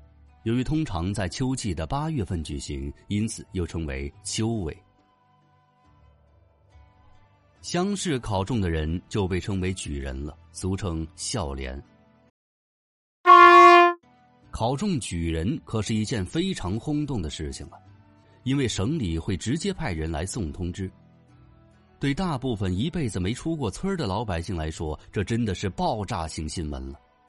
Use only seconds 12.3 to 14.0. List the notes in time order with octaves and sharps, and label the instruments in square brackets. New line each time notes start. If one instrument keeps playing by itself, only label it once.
[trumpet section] F4 [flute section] C#6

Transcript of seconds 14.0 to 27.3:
考中举人可是一件非常轰动的事情了，因为省里会直接派人来送通知。对大部分一辈子没出过村的老百姓来说，这真的是爆炸性新闻了。